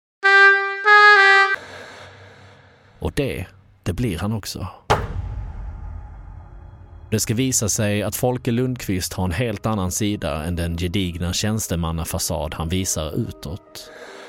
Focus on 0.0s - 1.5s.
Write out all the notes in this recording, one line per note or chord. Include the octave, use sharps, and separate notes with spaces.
G4
G#4
G4